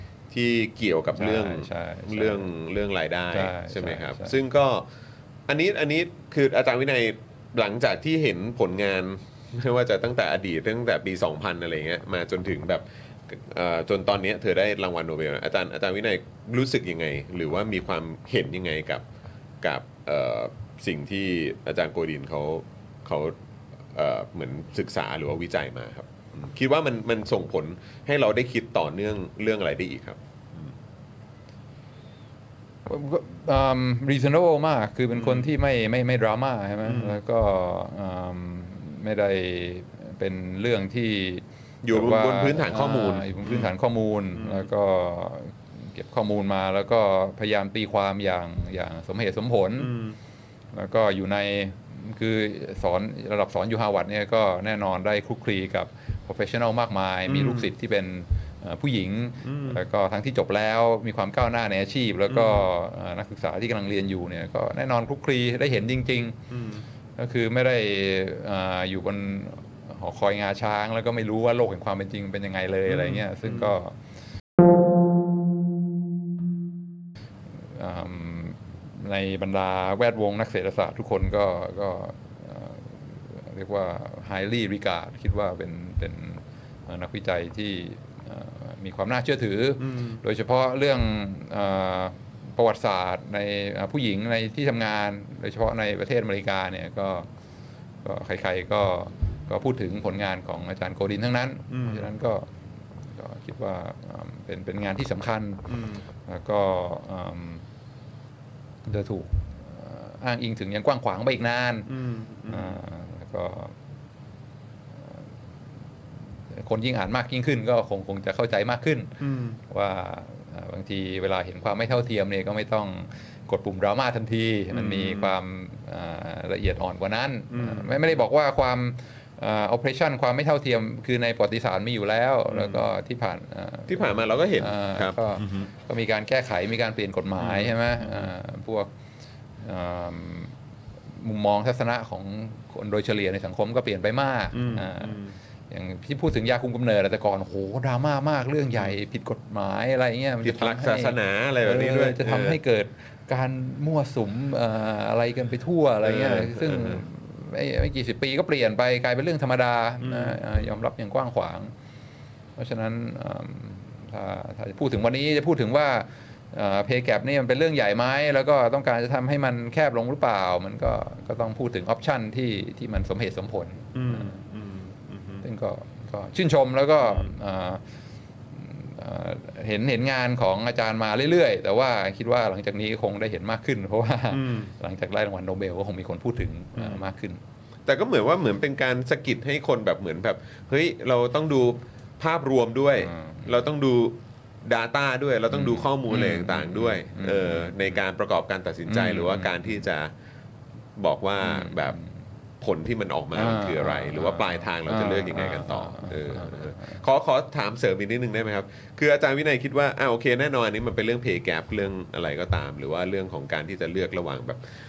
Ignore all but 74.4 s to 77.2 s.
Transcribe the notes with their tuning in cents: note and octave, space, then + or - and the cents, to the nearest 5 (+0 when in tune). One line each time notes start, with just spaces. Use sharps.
F3 -5 F4 -30